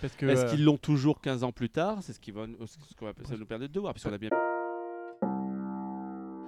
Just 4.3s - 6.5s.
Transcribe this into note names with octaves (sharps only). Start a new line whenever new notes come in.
F4 A#4 D#5
C2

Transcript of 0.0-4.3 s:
Parce que Est-ce euh, qu'ils l'ont toujours 15 ans plus tard? C'est ce qui va, ce qu'on va, ça nous permet de voir, puisqu'on a bien